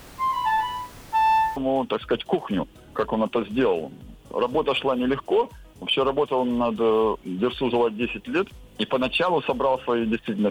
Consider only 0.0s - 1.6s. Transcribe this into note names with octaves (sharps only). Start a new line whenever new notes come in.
C6
B5
A5
B5
A5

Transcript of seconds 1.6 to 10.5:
ему, так сказать, кухню, как он это сделал. Работа шла нелегко, Вообще работал над э, Дерсузова 10 лет. И поначалу собрал свои действительно